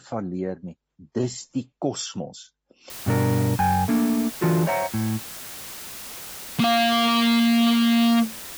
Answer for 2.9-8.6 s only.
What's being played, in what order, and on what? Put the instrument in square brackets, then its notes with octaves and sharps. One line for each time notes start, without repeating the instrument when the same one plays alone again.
[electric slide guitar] G2 B2 D4 A#4
F#2 G5 G#5
A3 A#3 D4
E3 D4 F4 F#4 A4
C5 C#5 E5 F#5 A#5
A2
[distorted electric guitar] A#3 F5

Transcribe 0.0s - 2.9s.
verleer nie. Dis die kosmos.